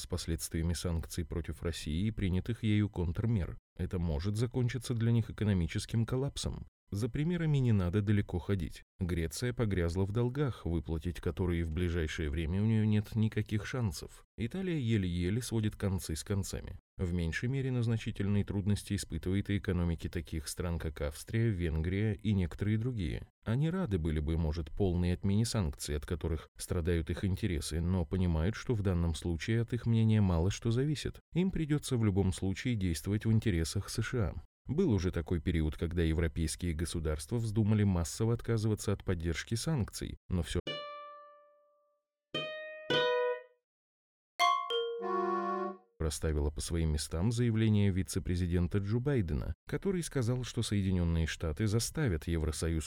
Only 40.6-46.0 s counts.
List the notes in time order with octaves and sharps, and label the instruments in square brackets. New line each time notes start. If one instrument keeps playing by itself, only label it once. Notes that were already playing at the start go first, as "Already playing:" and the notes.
[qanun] D5
D#5
B4 D#5
[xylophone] F5 C6 C#6
A#4
[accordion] G3 F4 F#4